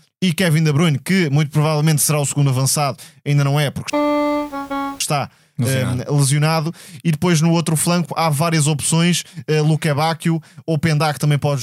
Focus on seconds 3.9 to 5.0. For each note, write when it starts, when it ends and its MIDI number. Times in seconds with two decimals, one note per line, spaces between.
3.93 4.43 62
4.52 4.63 61
4.70 4.90 61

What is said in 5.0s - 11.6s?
está lesionado. Um, ehm, lesionado. E depois no outro flanco há várias opções, uh, Luke Bacchio ou Pendak também pode